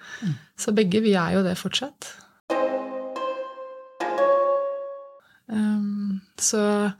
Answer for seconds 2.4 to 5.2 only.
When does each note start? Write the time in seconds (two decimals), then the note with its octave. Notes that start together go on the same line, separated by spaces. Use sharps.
2.50 G#3 C4 C5 D#5
3.16 C5
4.00 F3 G#3 A#3
4.18 C#5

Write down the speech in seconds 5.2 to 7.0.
Um, så